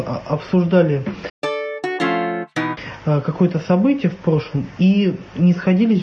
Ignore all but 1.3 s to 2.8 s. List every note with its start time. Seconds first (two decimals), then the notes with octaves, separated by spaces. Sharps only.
1.43 A4 D5
1.84 F#4
2.00 F3 A3 C#4 F4
2.56 B2 E3 B3 D#4